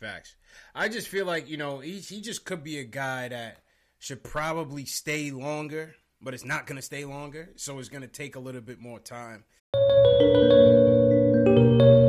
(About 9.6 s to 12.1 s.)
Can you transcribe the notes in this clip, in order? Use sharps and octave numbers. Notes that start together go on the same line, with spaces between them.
A#2 C#5
C#5
A#2
B4
D4 A#4
B4
A#3
C#5
A#2
A#2
D4
A#3
G4
B2 A#4
B2 C#5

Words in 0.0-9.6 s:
Facts. I just feel like you know he he just could be a guy that should probably stay longer, but it's not going to stay longer. So it's going to take a little bit more time